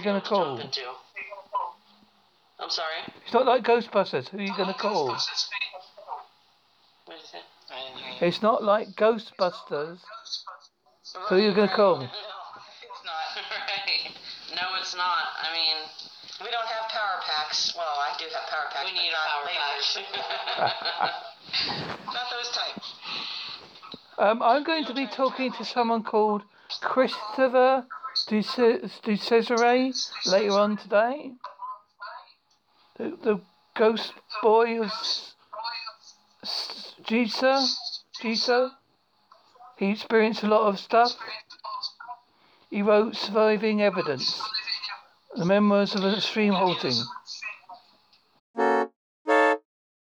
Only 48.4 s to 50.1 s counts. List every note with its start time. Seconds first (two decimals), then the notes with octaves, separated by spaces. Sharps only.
48.57 A#3 C#4 F#4 A4
49.27 D#4 A4 C#5 F5 A5